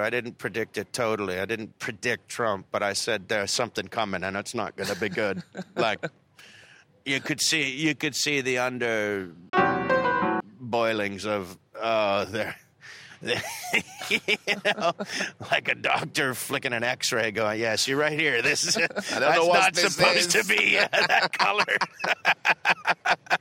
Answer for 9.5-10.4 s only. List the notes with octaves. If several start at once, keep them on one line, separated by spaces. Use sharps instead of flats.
F#4
E2 C3 F#3 G4
C5
B4
A2 F#3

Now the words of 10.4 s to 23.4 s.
boilings of oh there. You know, like a doctor flicking an X-ray, going, "Yes, you're right here. This is that's not this supposed is." to be uh, that color."